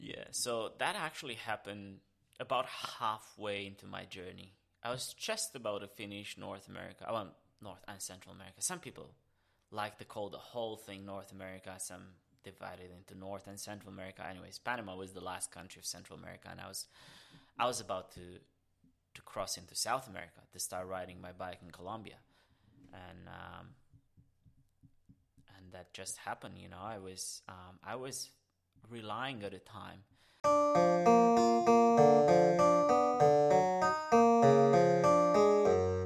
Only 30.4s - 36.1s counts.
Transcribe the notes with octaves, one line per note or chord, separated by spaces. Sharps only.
D4
F3
A#3
F4
A#3
D3
F3
D4
B3
D3
F#3
D#4
A#3
C#3
F3
D4
G#3
F#2